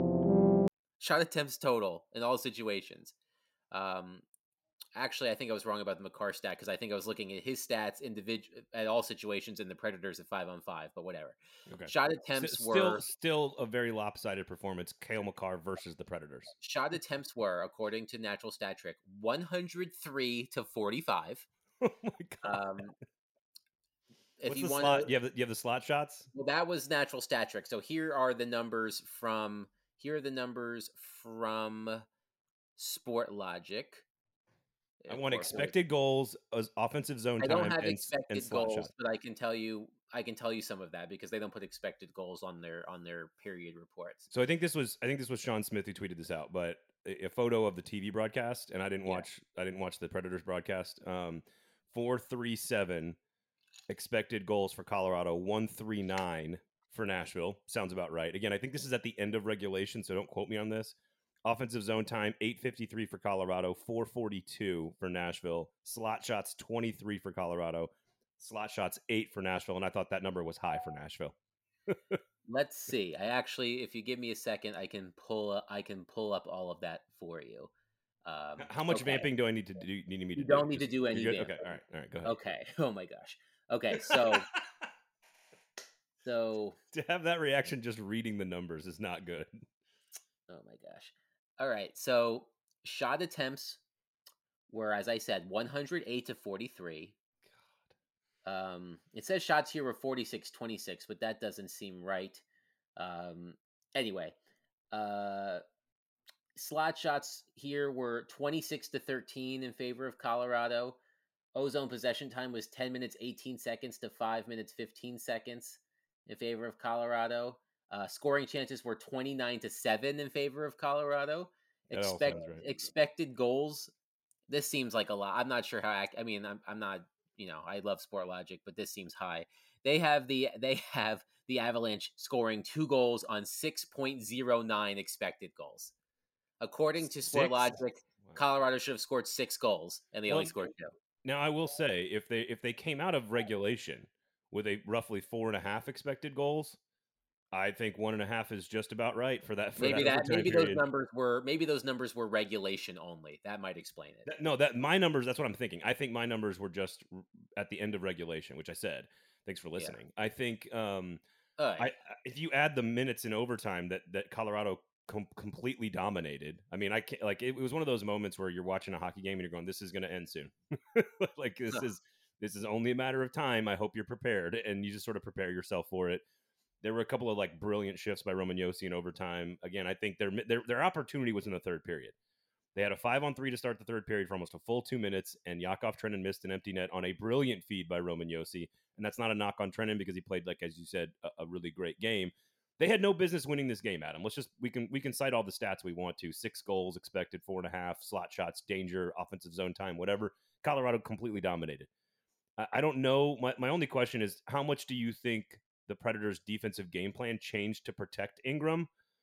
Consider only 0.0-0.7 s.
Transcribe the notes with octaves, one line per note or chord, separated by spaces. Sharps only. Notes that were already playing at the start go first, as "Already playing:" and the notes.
Already playing: E2 C3 F3
G3